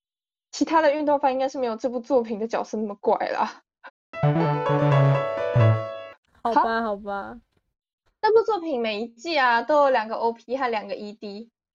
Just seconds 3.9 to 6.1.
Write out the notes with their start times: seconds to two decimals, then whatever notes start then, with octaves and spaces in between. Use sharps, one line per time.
4.13 E5
4.23 D3 D5 F#5
4.35 E3 A4
4.45 D3
4.53 B4
4.66 D3 C#5
4.79 D3 D5
4.91 C#3 C#5 E5
5.14 C#5 E5
5.37 B4 D5
5.54 B2 D5
5.59 A2 C#5 E5